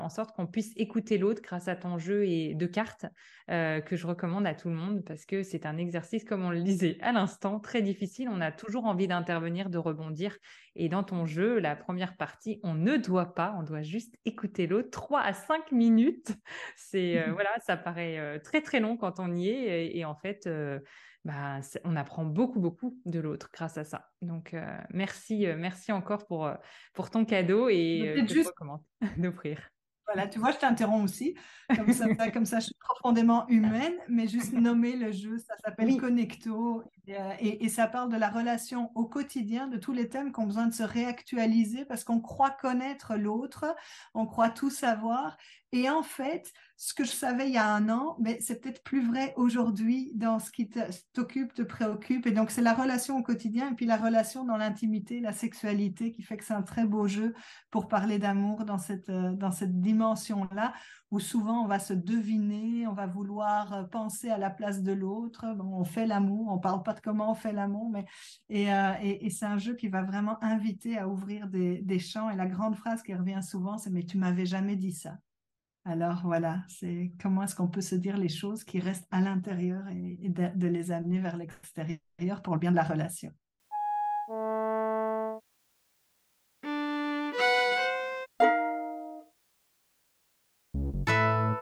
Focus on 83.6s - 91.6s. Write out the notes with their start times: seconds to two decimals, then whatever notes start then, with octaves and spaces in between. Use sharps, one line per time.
83.73 G#5
84.30 A3
86.64 D4
87.35 B4 F#5
87.80 C5
88.40 D#4 A#4 F5
90.74 C#2
90.93 F#1
91.07 A2 A4 B4 E5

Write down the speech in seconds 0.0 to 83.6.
en sorte qu'on puisse écouter l'autre grâce à ton jeu et de cartes que je recommande à tout le monde parce que c'est un exercice comme on le disait à l'instant très difficile on a toujours envie d'intervenir de rebondir et dans ton jeu la première partie on ne doit pas on doit juste écouter l'autre trois à cinq minutes c'est voilà ça paraît très très long quand on y est et, et en fait bah, on apprend beaucoup, beaucoup de l'autre grâce à ça. Donc, euh, merci, euh, merci encore pour, euh, pour ton cadeau et je te recommande d'offrir. Voilà, tu vois, je t'interromps aussi. Comme ça, comme ça, je suis profondément humaine, mais juste nommer le jeu, ça s'appelle Connecto et, et, ça parle de la relation au quotidien, de tous les thèmes qui ont besoin de se réactualiser parce qu'on croit connaître l'autre, on croit tout savoir. Et en fait, ce que je savais il y a un an, mais c'est peut-être plus vrai aujourd'hui dans ce qui t'occupe, te préoccupe. Et donc, c'est la relation au quotidien et puis la relation dans l'intimité, la sexualité qui fait que c'est un très beau jeu pour parler d'amour dans cette, euh, dans cette dimension-là où souvent on va se deviner, on va vouloir euh, penser à la place de l'autre. on fait l'amour, on parle pas de comment on fait l'amour, mais et, euh, et, et c'est un jeu qui va vraiment inviter à ouvrir des, des champs. Et la grande phrase qui revient souvent, c'est mais tu m'avais jamais dit ça. Alors voilà, c'est comment est-ce qu'on peut se dire les choses qui restent à l'intérieur et, de, les amener vers l'extérieur pour le bien de la relation.